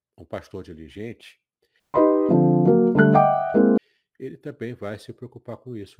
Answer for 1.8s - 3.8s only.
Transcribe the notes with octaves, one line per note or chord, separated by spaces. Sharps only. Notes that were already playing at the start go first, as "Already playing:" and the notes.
D#4 G4 B4 D#5 B5 C6
D3 F3 C4
F#3 A#3
D3 G3 A3 F#6
D#5 E5 F#5 G5 D6
G#3 A#3 C4 E4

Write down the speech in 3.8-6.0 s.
ele também vai se preocupar com isso.